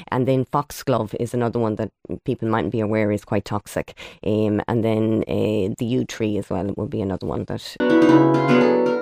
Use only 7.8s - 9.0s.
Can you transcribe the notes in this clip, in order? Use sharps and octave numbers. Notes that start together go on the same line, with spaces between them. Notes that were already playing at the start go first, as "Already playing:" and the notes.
Already playing: F#3 B3 D4 F#4
E4
D#4
C#3 E4
F4
F#3 B3 D4 G#4
A4
A#4